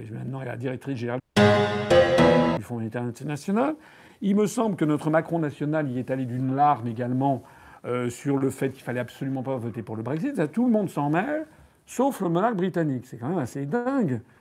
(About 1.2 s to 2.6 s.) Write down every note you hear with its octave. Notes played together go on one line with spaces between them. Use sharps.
G#2 G#3
F2 F3
E2 E3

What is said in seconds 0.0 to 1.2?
maintenant est la directrice générale